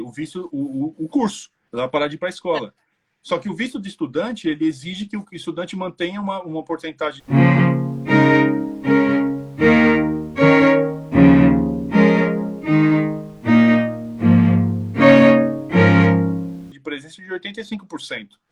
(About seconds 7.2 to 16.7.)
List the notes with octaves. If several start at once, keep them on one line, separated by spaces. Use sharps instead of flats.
C#3 F3 A#3
C#3 G#3 D#4 A#4
C#3 G#3 C#4 A#4
D#2 D#3 A#3 D#4 A#4
D#3 C#4 A#4 C#5
D#2 C#3 F3
F3 G#3 C#4 A#4
D#3 G#3 D#4
A#2 A#3 D#4
G#2 F3 A#3
C#3 A#3 D#4 C#5
G#2 F3 C#4 A#4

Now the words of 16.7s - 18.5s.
de presença de 85%.